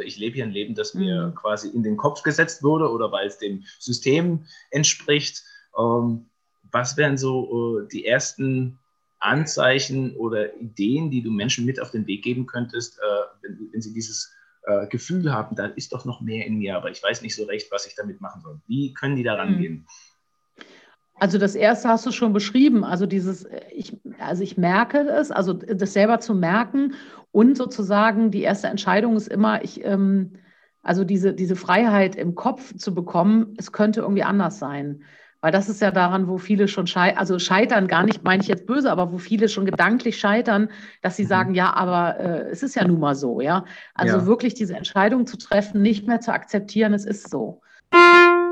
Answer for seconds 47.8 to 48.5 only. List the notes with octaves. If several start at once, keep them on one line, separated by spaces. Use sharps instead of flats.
F4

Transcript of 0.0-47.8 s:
Ich lebe hier ein Leben, das mir mhm. quasi in den Kopf gesetzt wurde oder weil es dem System entspricht. Um, was wären so die ersten Anzeichen oder Ideen, die du Menschen mit auf den Weg geben könntest, wenn, wenn sie dieses äh, Gefühl haben, da ist doch noch mehr in mir, aber ich weiß nicht so recht, was ich damit machen soll. Wie können die da hm. rangehen? Also das erste hast du schon beschrieben, also dieses, äh, ich, also ich merke es, also das selber zu merken und sozusagen die erste Entscheidung ist immer, ich, ähm, also diese, diese Freiheit im Kopf zu bekommen, es könnte irgendwie anders sein. Weil das ist ja daran, wo viele schon scheitern, also scheitern gar nicht, meine ich jetzt böse, aber wo viele schon gedanklich scheitern, dass sie mhm. sagen, ja, aber äh, es ist ja nun mal so, ja. Also ja. wirklich diese Entscheidung zu treffen, nicht mehr zu akzeptieren, es ist so.